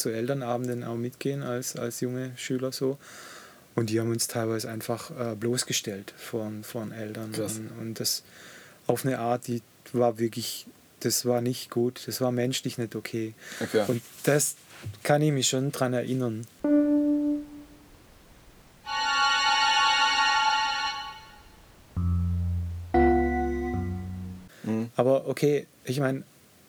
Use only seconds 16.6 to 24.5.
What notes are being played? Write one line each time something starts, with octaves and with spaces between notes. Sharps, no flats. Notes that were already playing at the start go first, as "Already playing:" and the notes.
D4
G#5 A5 C#6 F6 F#6 A#6
F2
C#2 B3 F4 F#5 B6
F#2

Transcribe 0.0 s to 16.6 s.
zu Elternabenden auch mitgehen als, als junge Schüler so. Und die haben uns teilweise einfach äh, bloßgestellt vor, vor den Eltern. Und, und das auf eine Art, die war wirklich, das war nicht gut, das war menschlich nicht okay. Okay. Und das kann ich mich schon dran erinnern.